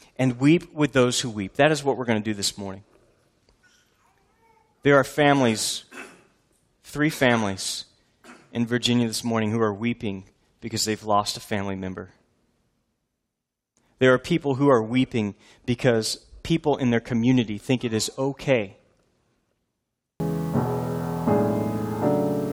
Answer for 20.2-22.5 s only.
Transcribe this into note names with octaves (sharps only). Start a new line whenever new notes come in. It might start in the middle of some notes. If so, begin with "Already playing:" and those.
Already playing: E2 C#3 E3 G#3 C#4
E1 E2 B2
B1 A2 G#3 D4 G#4
C#3 F#3 A3 D4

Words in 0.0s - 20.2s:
and weep with those who weep. That is what we're going to do this morning. There are families, three families in Virginia this morning who are weeping because they've lost a family member. There are people who are weeping because people in their community think it is okay.